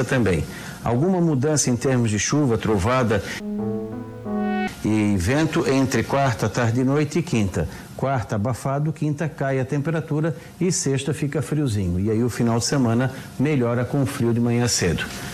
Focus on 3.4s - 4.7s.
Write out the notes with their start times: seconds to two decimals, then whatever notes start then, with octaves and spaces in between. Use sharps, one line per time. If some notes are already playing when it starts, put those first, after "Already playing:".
Already playing: G#3
3.58 A2
3.92 B3
4.25 G#3 F#4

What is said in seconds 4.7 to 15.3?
e vento entre quarta, tarde noite e quinta. Quarta abafado, quinta cai a temperatura e sexta fica friozinho. E aí o final de semana melhora com o frio de manhã cedo.